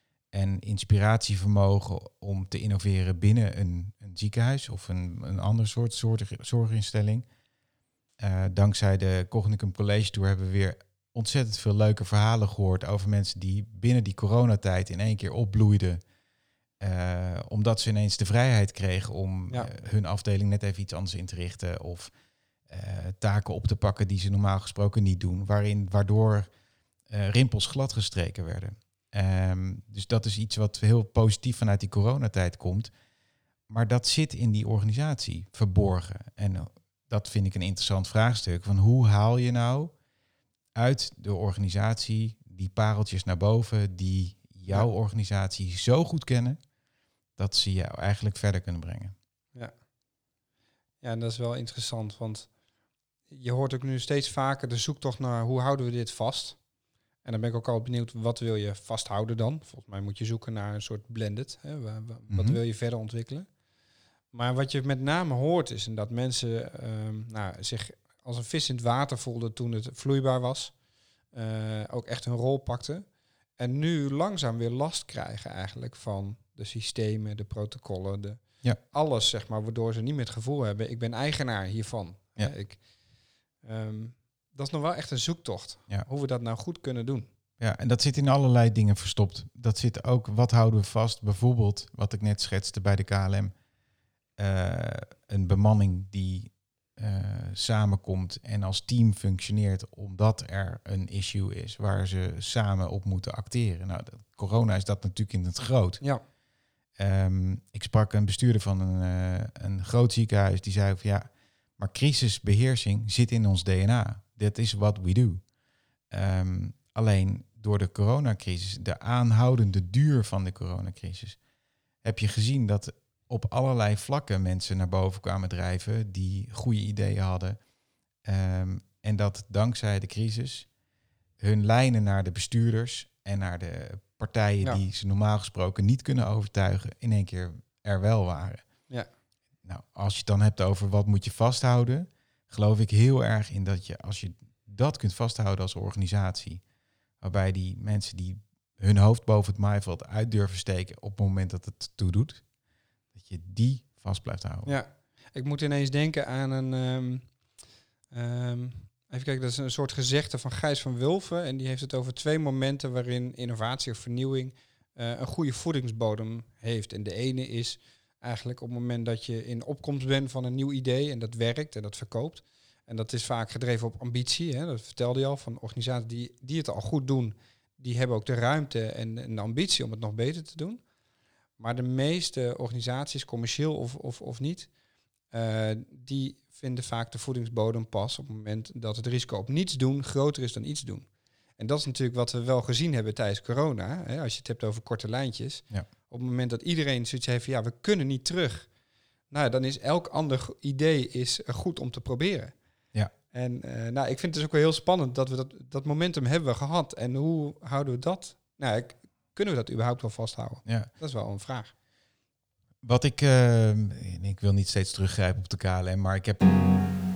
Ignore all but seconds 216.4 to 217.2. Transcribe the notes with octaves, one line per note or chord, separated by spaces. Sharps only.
F#2 C#3 F#3 B3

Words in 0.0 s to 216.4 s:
En inspiratievermogen om te innoveren binnen een, een ziekenhuis of een, een ander soort, soort zorginstelling. Eh, dankzij de Cognicum College Tour hebben we weer ontzettend veel leuke verhalen gehoord over mensen die binnen die coronatijd in één keer opbloeiden. Eh, omdat ze ineens de vrijheid kregen om Ja. eh, hun afdeling net even iets anders in te richten. Of taken op te pakken die ze normaal gesproken niet doen. Waarin, waardoor rimpels gladgestreken werden. Ehm, dus dat is iets wat heel positief vanuit die coronatijd komt. Maar dat zit in die organisatie verborgen. En eh, dat vind ik een interessant vraagstuk. Van hoe haal je nou uit de organisatie die pareltjes naar boven die jouw Ja. organisatie zo goed kennen dat ze jou eigenlijk verder kunnen brengen. Ja, en dat is wel interessant, want je hoort ook nu steeds vaker de zoektocht naar hoe houden we dit vast. En dan ben ik ook al benieuwd, wat wil je vasthouden dan? Volgens mij moet je zoeken naar een soort blended. Hè? Wa- wa- Wat Mhm. wil je verder ontwikkelen? Maar wat je met name hoort is dat mensen ehm, nou, zich als een vis in het water voelden toen het vloeibaar was. eh, ook echt een rol pakten. En nu langzaam weer last krijgen eigenlijk van de systemen, de protocollen, de, Ja. alles zeg maar, waardoor ze niet meer het gevoel hebben, ik ben eigenaar hiervan. Ja. Ik, ehm, dat is nog wel echt een zoektocht, Ja. hoe we dat nou goed kunnen doen. Ja, en dat zit in allerlei dingen verstopt. Dat zit ook, wat houden we vast? Bijvoorbeeld, wat ik net schetste bij de KLM. eh, een bemanning die eh, samenkomt en als team functioneert omdat er een issue is waar ze samen op moeten acteren. Nou, dat- corona is dat natuurlijk in het groot. Ja, Ehm, ik sprak een bestuurder van een, eh, een groot ziekenhuis die zei van ja, maar crisisbeheersing zit in ons DNA. That is what we do. Ehm, alleen door de coronacrisis, de aanhoudende duur van de coronacrisis, heb je gezien dat op allerlei vlakken mensen naar boven kwamen drijven die goede ideeën hadden. Ehm, en dat dankzij de crisis hun lijnen naar de bestuurders en naar de partijen Ja. die ze normaal gesproken niet kunnen overtuigen, in één keer er wel waren. Ja. Nou, als je het dan hebt over wat moet je vasthouden, geloof ik heel erg in dat je, als je dat kunt vasthouden als organisatie, waarbij die mensen die hun hoofd boven het maaiveld uit durven steken op het moment dat het toe doet, dat je die vast blijft houden. ja. Ik moet ineens denken aan een... ehm, ehm, even kijken, dat is een soort gezegde van Gijs van Wulven. En die heeft het over twee momenten waarin innovatie of vernieuwing eh, een goede voedingsbodem heeft. En de ene is eigenlijk op het moment dat je in opkomst bent van een nieuw idee en dat werkt en dat verkoopt. En dat is vaak gedreven op ambitie. Hè? Dat vertelde je al van organisaties die, die het al goed doen. Die hebben ook de ruimte en, de ambitie om het nog beter te doen. Maar de meeste organisaties, commercieel of, of, of niet, eh, die vinden vaak de voedingsbodem pas op het moment dat het risico op niets doen groter is dan iets doen. En dat is natuurlijk wat we wel gezien hebben tijdens corona. Hè, als je het hebt over korte lijntjes. Ja. Op het moment dat iedereen zoiets heeft van ja, we kunnen niet terug. Nou, dan is elk ander idee is eh, goed om te proberen. Ja. En eh, nou, ik vind het dus ook wel heel spannend dat we dat, dat momentum hebben we gehad. En hoe houden we dat? Nou, ik- kunnen we dat überhaupt wel vasthouden? Ja. Dat is wel een vraag. Wat ik, eh, en ik wil niet steeds teruggrijpen op de KLM, maar ik heb